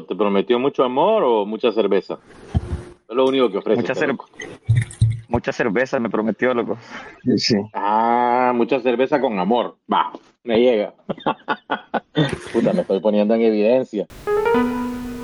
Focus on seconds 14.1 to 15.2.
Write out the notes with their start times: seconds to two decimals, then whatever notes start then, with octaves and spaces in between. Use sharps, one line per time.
14.27 G#4
14.37 A4
14.45 A#4
14.54 B3 B4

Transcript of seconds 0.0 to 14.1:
¿Te prometió mucho amor o mucha cerveza? Es lo único que ofrece. Mucha, cer- mucha cerveza me prometió, loco. Sí. Ah, mucha cerveza con amor. Va, me llega. Puta, me estoy poniendo en evidencia.